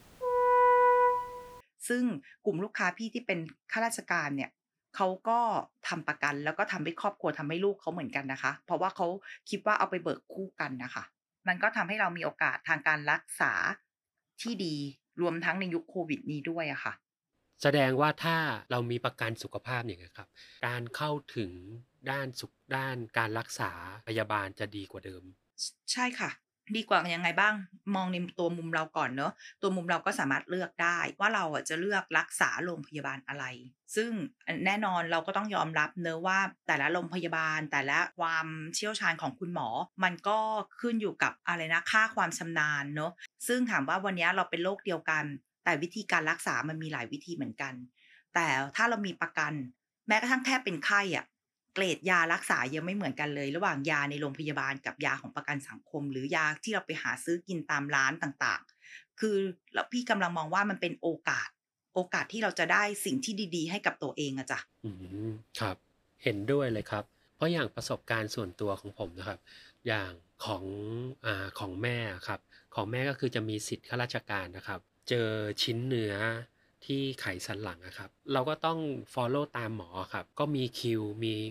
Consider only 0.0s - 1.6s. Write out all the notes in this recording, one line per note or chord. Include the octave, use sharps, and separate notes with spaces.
B4